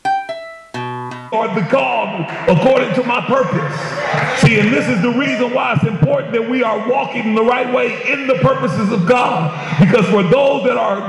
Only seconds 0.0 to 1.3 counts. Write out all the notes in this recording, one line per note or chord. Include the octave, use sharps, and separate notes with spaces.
G5
E5
B2
B2